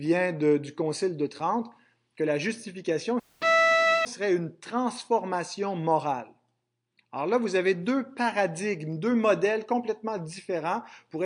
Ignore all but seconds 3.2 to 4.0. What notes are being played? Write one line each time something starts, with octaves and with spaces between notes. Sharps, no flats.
E5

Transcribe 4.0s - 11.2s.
serait une transformation morale. Alors là, vous avez deux paradigmes, deux modèles complètement différents pour